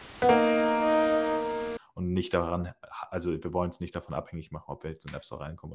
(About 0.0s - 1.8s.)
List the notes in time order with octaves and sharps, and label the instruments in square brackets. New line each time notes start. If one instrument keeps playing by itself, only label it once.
[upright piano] B3
[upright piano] A#3 [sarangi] D#4
[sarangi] D#4